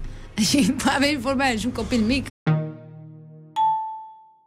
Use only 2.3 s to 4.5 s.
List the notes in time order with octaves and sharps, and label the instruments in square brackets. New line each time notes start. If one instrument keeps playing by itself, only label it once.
[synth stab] A#2 D#3
[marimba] A5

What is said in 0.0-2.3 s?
Și avem vorba aia, și un copil mic.